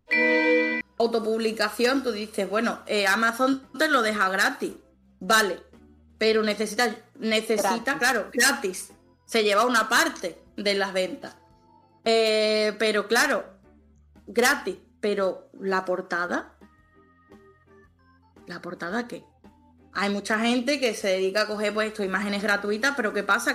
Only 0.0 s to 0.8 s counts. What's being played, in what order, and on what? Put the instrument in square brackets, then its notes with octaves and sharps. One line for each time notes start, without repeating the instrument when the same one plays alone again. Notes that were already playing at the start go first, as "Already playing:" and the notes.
[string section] A#3 D#4 B4 [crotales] B6 D7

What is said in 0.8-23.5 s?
autopublicación, tú dices, bueno, eh, Amazon te lo deja gratis, vale, pero necesita, necesita, Gratis. claro, gratis. Se lleva una parte de las ventas. Eh, pero claro, gratis, pero la portada, ¿la portada qué? Hay mucha gente que se dedica a coger pues esto, imágenes gratuitas, pero ¿qué pasa?